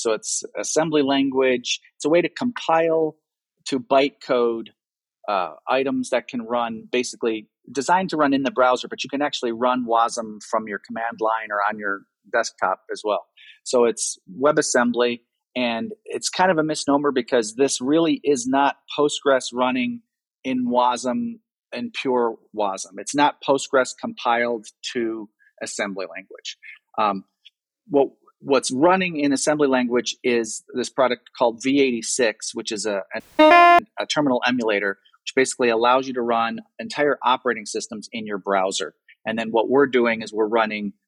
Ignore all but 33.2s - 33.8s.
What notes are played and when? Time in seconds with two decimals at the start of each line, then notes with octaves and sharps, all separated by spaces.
33.39 D#4
33.51 F4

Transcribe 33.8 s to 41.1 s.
a, terminal emulator, which basically allows you to run entire operating systems in your browser. And then what we're doing is we're running